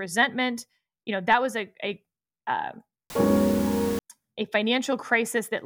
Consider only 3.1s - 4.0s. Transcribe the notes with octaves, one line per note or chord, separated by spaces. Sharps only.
E2 G#2 F#3 B3 C#4 A#4